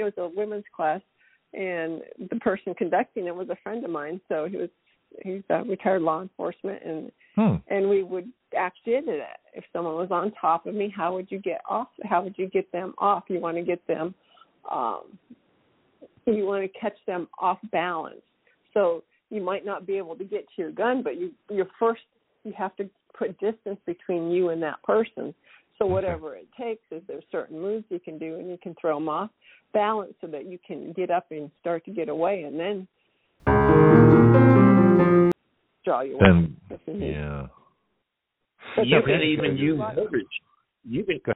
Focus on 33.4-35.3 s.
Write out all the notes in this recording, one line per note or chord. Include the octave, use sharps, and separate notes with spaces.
C#2
D#3
A#2
A#2
C4
G3
F3
F3